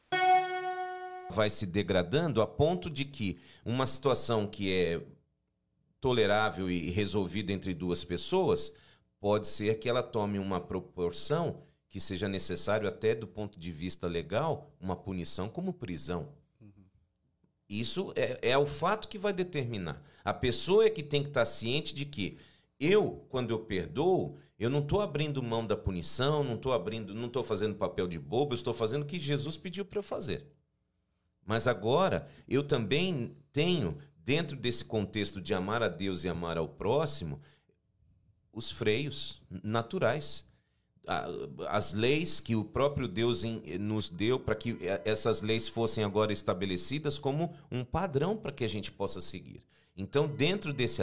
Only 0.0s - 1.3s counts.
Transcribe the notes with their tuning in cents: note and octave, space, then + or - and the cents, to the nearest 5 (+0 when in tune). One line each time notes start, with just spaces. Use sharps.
F#4 -15